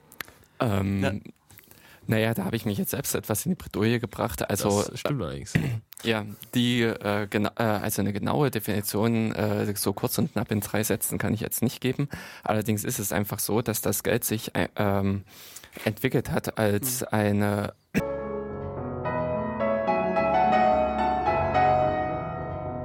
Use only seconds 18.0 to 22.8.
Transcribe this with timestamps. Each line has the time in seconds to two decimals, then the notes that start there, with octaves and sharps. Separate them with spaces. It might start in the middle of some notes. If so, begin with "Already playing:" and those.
Already playing: C#2 E3 A4 C#5
18.21 G#3
18.49 F#1
18.77 B2
19.04 E2 B4 D#5
19.33 A3
19.60 A3 C#5 E5
19.87 F#3 E5 G#5
20.15 C#2 E5 G#5
20.34 F#5 A5
20.44 A3
20.52 D#5 F#5
20.71 C#2
20.98 A3 F#5 A5
21.26 F#1 E5 G#5
21.54 C#3 D#5 F#5
21.81 B1
22.09 E3
22.37 F#1
22.65 B2